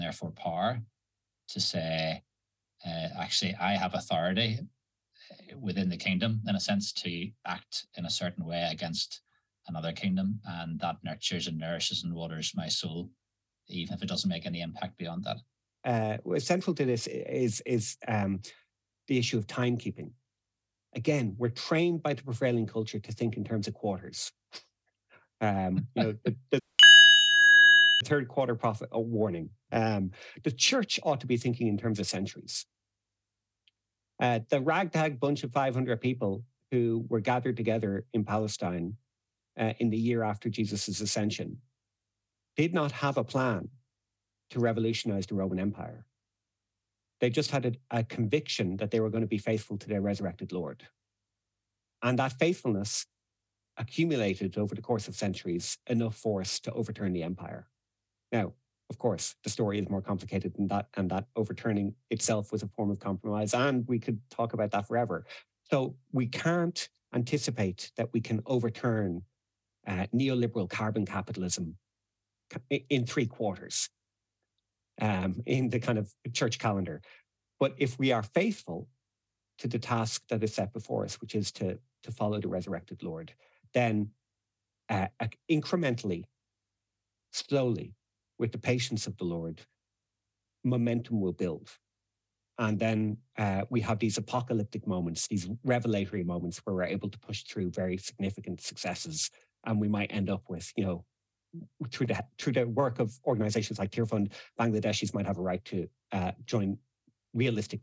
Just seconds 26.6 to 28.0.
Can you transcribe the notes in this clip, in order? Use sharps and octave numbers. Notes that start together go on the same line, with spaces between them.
G#6 F#7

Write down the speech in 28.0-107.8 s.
third quarter profit oh, warning. Um, the church ought to be thinking in terms of centuries. Uh, the ragtag bunch of 500 people who were gathered together in Palestine uh, in the year after Jesus' ascension did not have a plan to revolutionize the Roman Empire. They just had a, a conviction that they were going to be faithful to their resurrected Lord. And that faithfulness accumulated over the course of centuries enough force to overturn the empire. Now, of course, the story is more complicated than that, and that overturning itself was a form of compromise. And we could talk about that forever. So we can't anticipate that we can overturn uh, neoliberal carbon capitalism in three quarters um, in the kind of church calendar. But if we are faithful to the task that is set before us, which is to, to follow the resurrected Lord, then uh, incrementally, slowly, with the patience of the Lord, momentum will build. And then uh, we have these apocalyptic moments, these revelatory moments where we're able to push through very significant successes. And we might end up with, you know, through the through the work of organizations like Tearfund, Bangladeshis might have a right to uh, join realistic